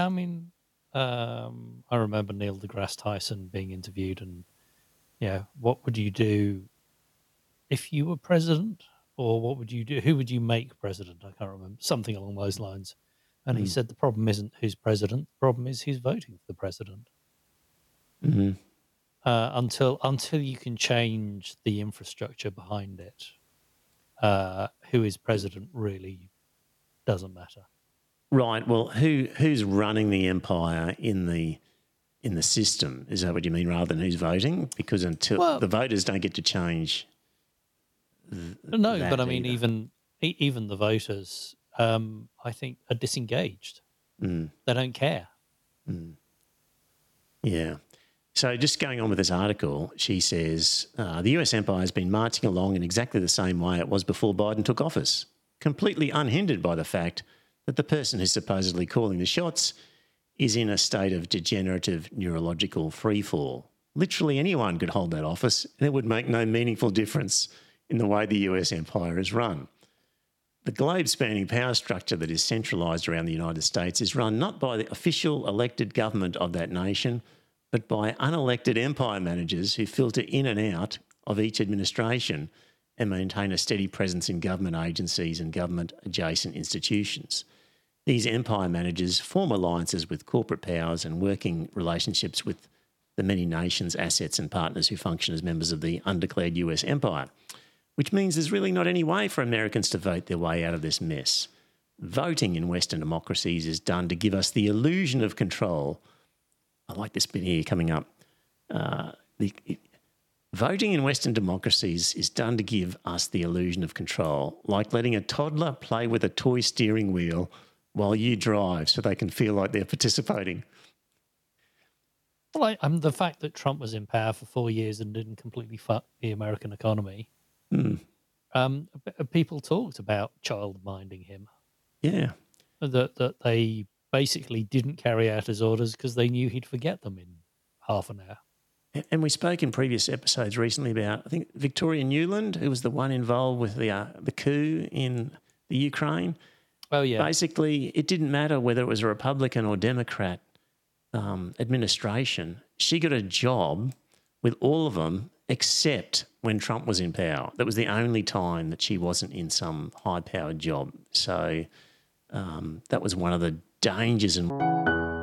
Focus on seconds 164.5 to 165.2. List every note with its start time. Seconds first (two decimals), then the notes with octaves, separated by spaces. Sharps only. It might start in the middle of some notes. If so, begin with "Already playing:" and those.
Already playing: C#3
164.59 E3 F#5
164.86 E2 F#6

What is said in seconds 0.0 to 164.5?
I mean, um, I remember Neil deGrasse Tyson being interviewed, and yeah, what would you do if you were president, or what would you do? Who would you make president? I can't remember. Something along those lines. And he said the problem isn't who's president. The problem is who's voting for the president. hmm Uh, until until you can change the infrastructure behind it, uh, who is president really doesn't matter. Right. Well, who who's running the empire in the in the system? Is that what you mean, rather than who's voting? Because until Well- the voters don't get to change. No, that but I mean, either. even even the voters, um, I think, are disengaged. Mm. They don't care. Yeah. So, just going on with this article, she says uh, the US empire has been marching along in exactly the same way it was before Biden took office, completely unhindered by the fact that the person who's supposedly calling the shots is in a state of degenerative neurological freefall. Literally anyone could hold that office, and it would make no meaningful difference in the way the US empire is run. The globe spanning power structure that is centralised around the United States is run not by the official elected government of that nation, but by unelected empire managers who filter in and out of each administration and maintain a steady presence in government agencies and government adjacent institutions. These empire managers form alliances with corporate powers and working relationships with the many nations, assets, and partners who function as members of the undeclared US empire which means there's really not any way for Americans to vote their way out of this mess. Voting in Western democracies is done to give us the illusion of control. I like this bit here coming up. Uh, the, it- voting in Western democracies is done to give us the illusion of control, like letting a toddler play with a toy steering wheel while you drive so they can feel like they're participating. Well, I, the fact that Trump was in power for four years and didn't completely fuck the American economy, um, people talked about child minding him. Yeah. That that they basically didn't carry out his orders because they knew he'd forget them in half an hour. And we spoke in previous episodes recently about, I think, Victoria Nuland, who was the one involved with the, uh, the coup in the Ukraine. Oh yeah, Basically, it didn't matter whether it was a Republican or Democrat um, administration. She got a job with all of them except when Trump was in power. That was the only time that she wasn't in some high powered job. So um, that was one of the dangers and